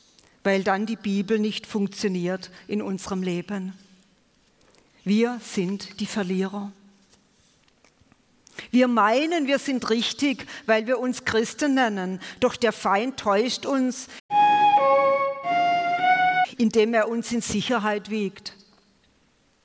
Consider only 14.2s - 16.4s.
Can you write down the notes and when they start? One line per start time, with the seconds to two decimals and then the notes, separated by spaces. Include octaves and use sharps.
14.33 G#5
14.80 C#5
15.47 F5
16.01 F#5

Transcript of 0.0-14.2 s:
weil dann die Bibel nicht funktioniert in unserem Leben. Wir sind die Verlierer. Wir meinen, wir sind richtig, weil wir uns Christen nennen, doch der Feind täuscht uns,